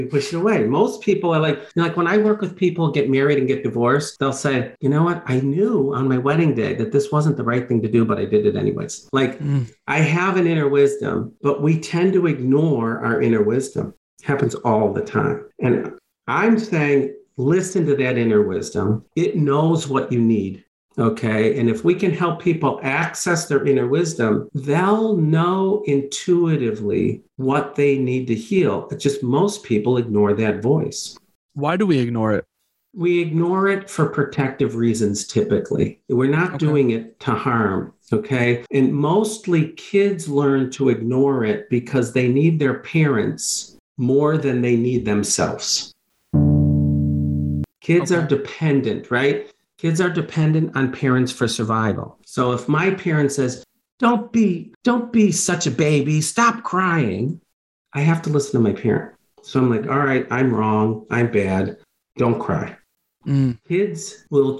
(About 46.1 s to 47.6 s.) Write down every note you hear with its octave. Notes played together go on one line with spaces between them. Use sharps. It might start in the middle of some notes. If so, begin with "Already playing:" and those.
F2 D3 A3 D4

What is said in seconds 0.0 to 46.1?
push it away. Most people are like, like when I work with people get married and get divorced, they'll say, you know what? I knew on my wedding day that this wasn't the right thing to do, but I did it anyways. Like mm. I have an inner wisdom, but we tend to ignore our inner wisdom. It happens all the time. And I'm saying, listen to that inner wisdom. It knows what you need. Okay. And if we can help people access their inner wisdom, they'll know intuitively what they need to heal. It's just most people ignore that voice. Why do we ignore it? We ignore it for protective reasons typically. We're not okay. doing it to harm. Okay. And mostly kids learn to ignore it because they need their parents more than they need themselves.